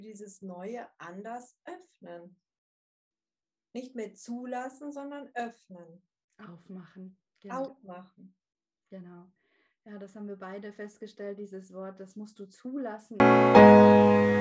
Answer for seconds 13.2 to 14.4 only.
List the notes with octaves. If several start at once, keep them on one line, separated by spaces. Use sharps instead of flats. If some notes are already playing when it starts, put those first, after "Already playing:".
Already playing: B2 A3 C#4
G#2 G#3 B3 G#5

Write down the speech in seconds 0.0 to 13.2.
dieses neue anders öffnen. Nicht mehr zulassen, sondern öffnen. Aufmachen. Genau. Aufmachen. Genau. Ja, das haben wir beide festgestellt. Dieses Wort, das musst du zulassen,